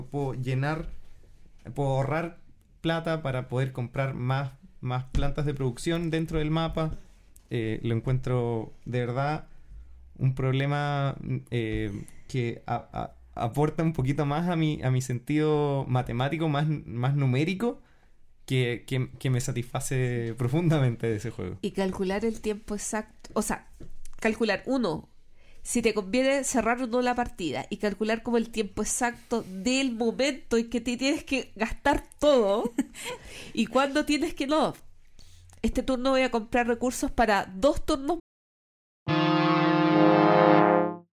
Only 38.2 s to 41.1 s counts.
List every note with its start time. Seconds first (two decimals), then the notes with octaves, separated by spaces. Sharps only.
39.08 D#3 F3
39.92 G#2